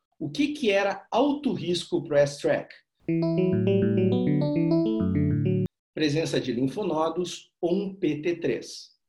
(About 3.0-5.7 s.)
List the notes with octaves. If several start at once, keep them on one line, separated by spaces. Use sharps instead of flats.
E3
E4
F#3
A2
G3
A2
F#3
B3
D3
D4
E3
E4
A3
F#2
D3
A2
F#3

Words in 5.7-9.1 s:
Presença de linfonodos ou um PT3.